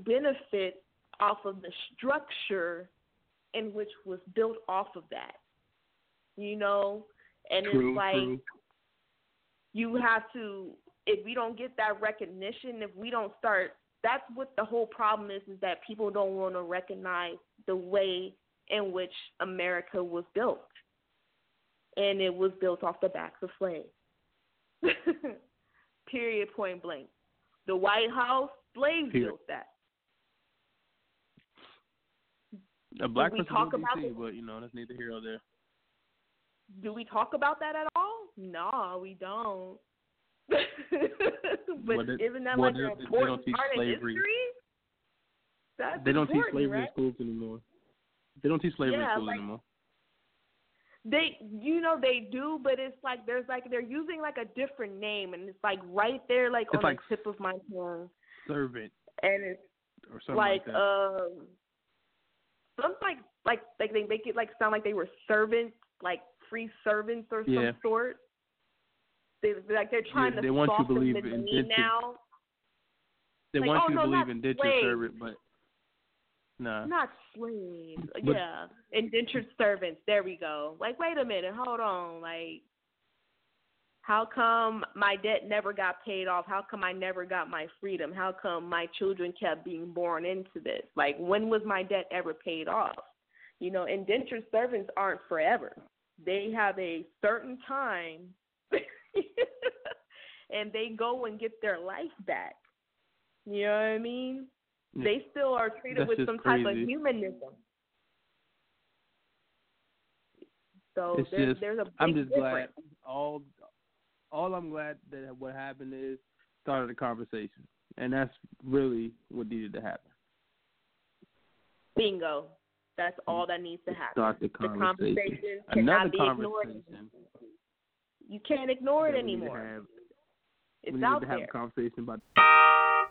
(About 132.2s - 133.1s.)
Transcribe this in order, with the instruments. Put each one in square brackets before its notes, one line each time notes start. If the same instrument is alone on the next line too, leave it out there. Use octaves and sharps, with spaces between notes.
[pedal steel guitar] G4 A#4 D#5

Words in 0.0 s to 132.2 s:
benefit off of the structure in which was built off of that. You know? And true, it's like true. you have to if we don't get that recognition, if we don't start that's what the whole problem is is that people don't want to recognize the way in which America was built. And it was built off the backs of slaves. Period point blank. The White House, slaves Period. built that. A black person talk about DC, but you know that's neither here nor there. Do we talk about that at all? No, we don't. but they- isn't that like an important part slavery. of history? That's They don't teach slavery right? in schools anymore. They don't teach slavery Yeah, in schools like- anymore. They, you know, they do, but it's like there's like they're using like a different name, and it's like right there, like It's on like the tip of my tongue, Servant and it's or something like, like, um, something like like like they make it like sound like they were servants, like free servants or some Yeah. sort. They like they're trying Yeah, to they want you to believe in now. they like, want oh, you to no, believe in slaves. servant, but nah. Not slaves. But- yeah. Indentured servants. There we go. Like, wait a minute, hold on. Like how come my debt never got paid off? How come I never got my freedom? How come my children kept being born into this? Like when was my debt ever paid off? You know, indentured servants aren't forever. They have a certain time and they go and get their life back. You know what I mean? They still are treated That's with some type of humanism. So It's just there's a big I'm just difference. glad all all I'm glad that what happened is started a conversation. And that's really what needed to happen. Bingo. That's mm-hmm. all that needs to happen. Start the The conversation. conversation Another be ignored. conversation. You can't ignore it that we need to anymore. have- It's we need out to have there. a conversation about